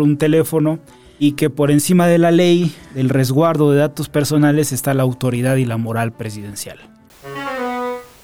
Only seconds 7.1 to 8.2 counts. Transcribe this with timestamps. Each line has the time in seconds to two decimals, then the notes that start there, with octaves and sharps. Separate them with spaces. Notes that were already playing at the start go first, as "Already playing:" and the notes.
7.24 C#3
7.35 C#4
7.46 C4
7.58 B3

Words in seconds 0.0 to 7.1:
un teléfono y que por encima de la ley, del resguardo de datos personales, está la autoridad y la moral presidencial.